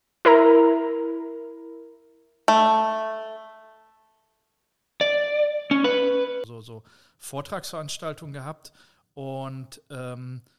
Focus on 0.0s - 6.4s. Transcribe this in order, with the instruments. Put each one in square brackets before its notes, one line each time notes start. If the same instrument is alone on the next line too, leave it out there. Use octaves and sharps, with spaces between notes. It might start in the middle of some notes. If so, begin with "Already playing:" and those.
[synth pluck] E4 A#4 A#5
[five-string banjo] A3
[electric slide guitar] D5
C#4
B4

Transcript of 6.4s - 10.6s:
so, so Vortragsveranstaltungen gehabt. Und ähm,